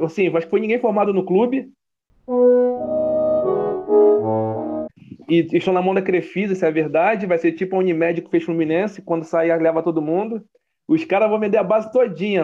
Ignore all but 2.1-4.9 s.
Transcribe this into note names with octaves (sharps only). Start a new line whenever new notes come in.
B3 B4
D#2 A2 B3 D#4 D5 D#5
B2 D3 E3 G#3 F#4
A#3 D#4 E4 G#4
A2
A#2 D#4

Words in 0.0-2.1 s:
Assim, acho que foi ninguém formado no clube.